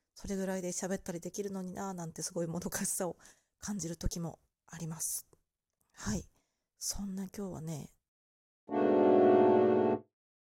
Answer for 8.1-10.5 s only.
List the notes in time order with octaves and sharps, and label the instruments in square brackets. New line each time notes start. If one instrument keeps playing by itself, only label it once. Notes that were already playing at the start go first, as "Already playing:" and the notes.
[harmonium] G#2 B2 A3 A#3 D4 F#4